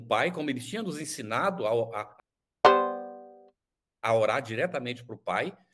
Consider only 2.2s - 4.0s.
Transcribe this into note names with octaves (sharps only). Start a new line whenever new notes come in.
G3 B3 C5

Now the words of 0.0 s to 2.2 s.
o Pai, como ele tinha nos ensinado a, a,